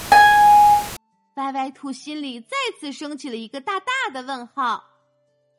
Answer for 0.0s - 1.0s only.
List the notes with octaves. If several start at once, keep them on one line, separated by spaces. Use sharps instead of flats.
G#5